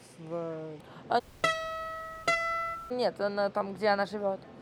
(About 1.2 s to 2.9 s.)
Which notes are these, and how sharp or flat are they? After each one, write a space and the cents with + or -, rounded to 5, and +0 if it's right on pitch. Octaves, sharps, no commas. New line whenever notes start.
E5 -35
E5 +25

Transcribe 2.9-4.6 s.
нет, она, там, где она живет.